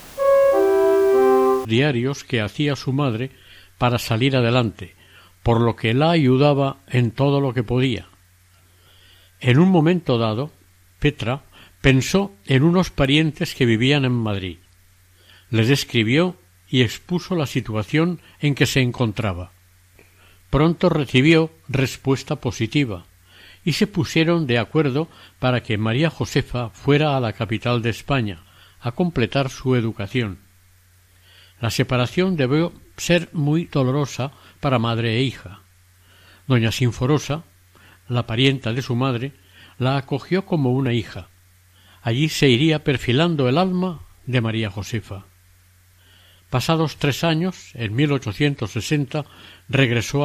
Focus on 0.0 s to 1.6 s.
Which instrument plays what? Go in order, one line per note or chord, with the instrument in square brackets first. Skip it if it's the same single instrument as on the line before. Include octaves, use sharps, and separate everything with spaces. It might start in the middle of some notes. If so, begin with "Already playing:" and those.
[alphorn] C5 [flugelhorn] C#5
[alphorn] E4 [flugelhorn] G4
[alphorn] C4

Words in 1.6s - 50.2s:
diarios que hacía su madre para salir adelante, por lo que la ayudaba en todo lo que podía. En un momento dado, Petra pensó en unos parientes que vivían en Madrid. Les escribió y expuso la situación en que se encontraba. Pronto recibió respuesta positiva y se pusieron de acuerdo para que María Josefa fuera a la capital de España a completar su educación. La separación debió ser muy dolorosa para madre e hija. Doña Sinforosa, la parienta de su madre, la acogió como una hija. Allí se iría perfilando el alma de María Josefa. Pasados tres años, en 1860, regresó